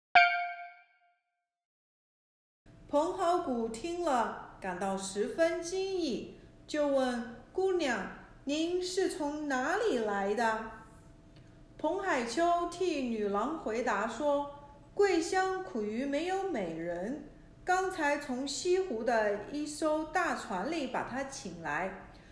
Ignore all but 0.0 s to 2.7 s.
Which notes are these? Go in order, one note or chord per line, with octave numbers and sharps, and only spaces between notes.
F5 G6 C#7 D7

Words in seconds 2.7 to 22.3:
彭好古听了，感到十分惊异，就问姑娘：“您是从哪里来的？”彭海秋替女郎回答说：“桂香苦于没有美人，刚才从西湖的一艘大船里把她请来。